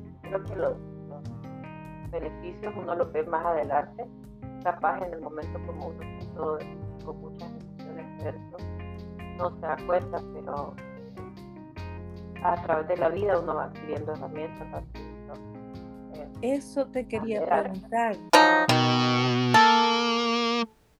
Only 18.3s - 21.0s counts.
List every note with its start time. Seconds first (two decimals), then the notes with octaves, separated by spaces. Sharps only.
18.33 F3 F#3 D#4
18.69 B2 D#3
19.54 A#3 A4